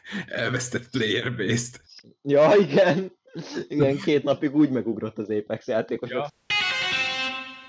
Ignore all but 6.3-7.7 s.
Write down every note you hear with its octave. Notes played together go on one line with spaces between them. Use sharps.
G#4
F#4
C5
F#4
C4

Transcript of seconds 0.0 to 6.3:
elvesztett player base-t. Ja, igen. Igen, két napig úgy megugrott az Apex játékosok Ja.